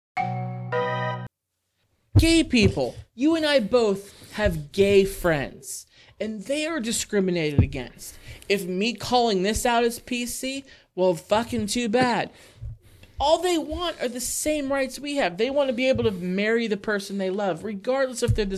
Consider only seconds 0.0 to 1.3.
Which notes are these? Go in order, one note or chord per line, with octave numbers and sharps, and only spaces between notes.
B2 F#3 F#5 G5
B2 F#3 B4 D#5 G5 B5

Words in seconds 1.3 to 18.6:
Gay people, you and I both have gay friends, and they are discriminated against. If me calling this out as PC, well, fucking too bad. All they want are the same rights we have. They want to be able to marry the person they love, regardless if they're the